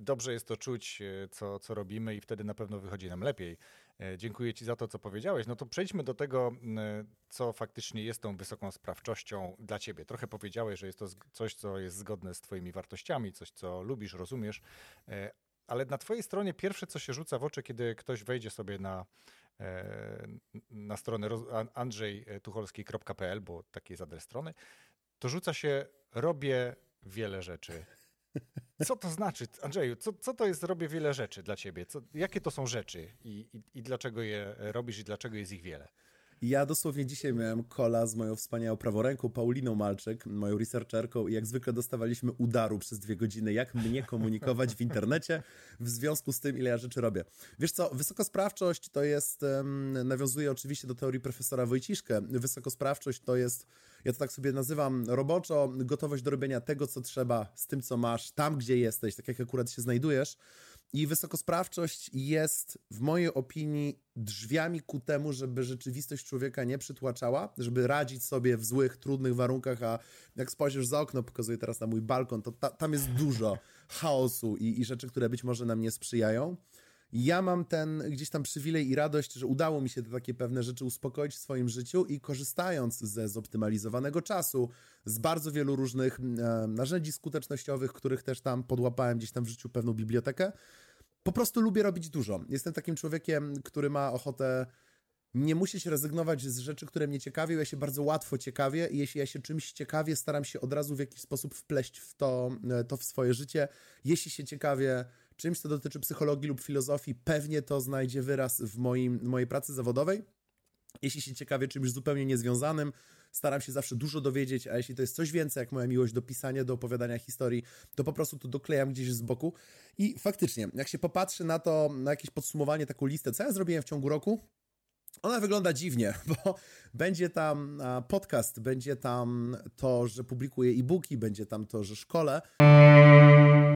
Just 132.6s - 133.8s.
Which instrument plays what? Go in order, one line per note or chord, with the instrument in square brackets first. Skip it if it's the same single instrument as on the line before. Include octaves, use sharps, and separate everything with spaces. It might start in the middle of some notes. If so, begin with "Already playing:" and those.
Already playing: [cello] D3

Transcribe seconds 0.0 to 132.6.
dobrze jest to czuć, e, co, co robimy i wtedy na pewno wychodzi nam lepiej. E, dziękuję Ci za to, co powiedziałeś. No to przejdźmy do tego, co faktycznie jest tą wysoką sprawczością dla Ciebie. Trochę powiedziałeś, że jest to coś, co jest zgodne z Twoimi wartościami, coś, co lubisz, rozumiesz, e, ale na Twojej stronie pierwsze, co się rzuca w oczy, kiedy ktoś wejdzie sobie na, e, na stronę andrzejtucholski.pl, bo taki jest adres strony, to rzuca się robię wiele rzeczy. Co to znaczy, Andrzeju, co, co to jest robię wiele rzeczy dla ciebie? Co, jakie to są rzeczy i, i, i dlaczego je robisz i dlaczego jest ich wiele? Ja dosłownie dzisiaj miałem kola z moją wspaniałą praworęką Pauliną Malczyk, moją researcherką i jak zwykle dostawaliśmy udaru przez dwie godziny, jak mnie komunikować w internecie w związku z tym, ile ja rzeczy robię. Wiesz co, wysokosprawczość to jest, um, nawiązuje oczywiście do teorii profesora Wojciszkę, wysokosprawczość to jest, ja to tak sobie nazywam roboczo, gotowość do robienia tego, co trzeba, z tym, co masz, tam, gdzie jesteś, tak jak akurat się znajdujesz, i wysokosprawczość jest, w mojej opinii, drzwiami ku temu, żeby rzeczywistość człowieka nie przytłaczała, żeby radzić sobie w złych, trudnych warunkach, a jak spojrzysz za okno, pokazuję teraz na mój balkon, to ta, tam jest dużo chaosu i, i rzeczy, które być może nam nie sprzyjają. Ja mam ten gdzieś tam przywilej i radość, że udało mi się te takie pewne rzeczy uspokoić w swoim życiu i korzystając ze zoptymalizowanego czasu, z bardzo wielu różnych e, narzędzi skutecznościowych, których też tam podłapałem gdzieś tam w życiu pewną bibliotekę, po prostu lubię robić dużo. Jestem takim człowiekiem, który ma ochotę nie musieć rezygnować z rzeczy, które mnie ciekawią. Ja się bardzo łatwo ciekawię i jeśli ja się czymś ciekawię, staram się od razu w jakiś sposób wpleść w to, e, to w swoje życie. Jeśli się ciekawię czymś, co dotyczy psychologii lub filozofii, pewnie to znajdzie wyraz w moim, mojej pracy zawodowej. Jeśli się ciekawię czymś zupełnie niezwiązanym, staram się zawsze dużo dowiedzieć, a jeśli to jest coś więcej, jak moja miłość do pisania, do opowiadania historii, to po prostu to doklejam gdzieś z boku. I faktycznie, jak się popatrzy na to, na jakieś podsumowanie, taką listę, co ja zrobiłem w ciągu roku, ona wygląda dziwnie, bo będzie tam podcast, będzie tam to, że publikuję e-booki, będzie tam to, że szkole,